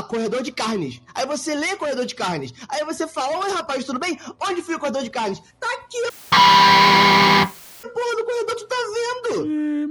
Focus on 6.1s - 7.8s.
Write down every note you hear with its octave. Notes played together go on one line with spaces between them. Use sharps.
E2 G3